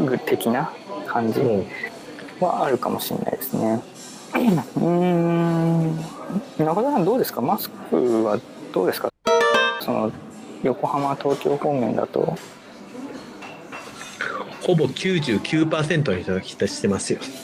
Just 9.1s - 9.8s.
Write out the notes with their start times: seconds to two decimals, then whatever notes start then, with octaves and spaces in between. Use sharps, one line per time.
9.26 A#4 E5
9.41 D5
9.54 C5